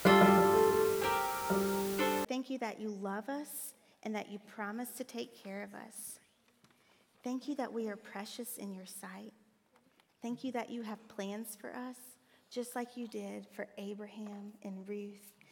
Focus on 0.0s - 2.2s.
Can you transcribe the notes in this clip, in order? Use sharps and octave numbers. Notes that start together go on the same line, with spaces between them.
G3 D4 F4 A4
G3
G3
A3
A3
C4 G4 A#4
G3
D4 A4 C5